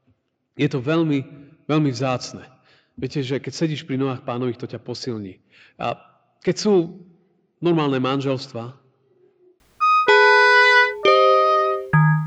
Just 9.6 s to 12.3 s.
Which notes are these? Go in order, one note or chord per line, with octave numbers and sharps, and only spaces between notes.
D#6
G#4 B4 A5
G4 C5 D#5
D#3 G#6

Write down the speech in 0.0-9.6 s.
je to veľmi, veľmi vzácne. Viete, že keď sedíš pri nohách pánových, to ťa posilní. A keď sú normálne manželstva,